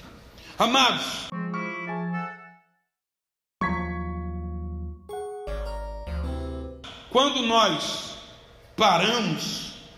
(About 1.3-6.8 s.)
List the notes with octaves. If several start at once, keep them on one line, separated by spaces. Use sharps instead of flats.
F3 G#3 C4 C#6
E4 C#6 D6 F6
G#4 E5 G#5 A5
A4 F#5
D#2 F3 F#3 C#6 G#6 B6
G#4 F#5 C#6
G#1 C#4 D5
A#4
D2 F3
C3 E3 C4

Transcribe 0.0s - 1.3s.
Amados,